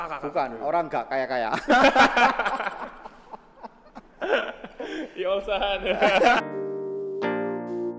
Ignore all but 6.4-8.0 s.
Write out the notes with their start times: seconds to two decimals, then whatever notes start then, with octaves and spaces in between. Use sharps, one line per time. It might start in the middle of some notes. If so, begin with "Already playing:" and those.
Already playing: D3 G3 A#3 D#4
6.52 G4
7.22 A#2 F3 A#3 D4
7.68 F4